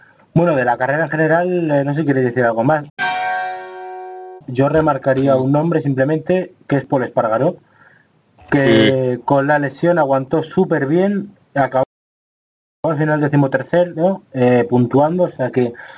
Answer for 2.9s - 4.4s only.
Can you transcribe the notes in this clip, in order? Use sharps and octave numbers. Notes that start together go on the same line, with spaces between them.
F#4 A#4 C#5 E5 F#5 G5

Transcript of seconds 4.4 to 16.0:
Yo remarcaría un nombre simplemente, que es Paul Espargaró, que con la lesión aguantó súper bien, acabó al final decimotercer, ¿no? puntuando, o sea que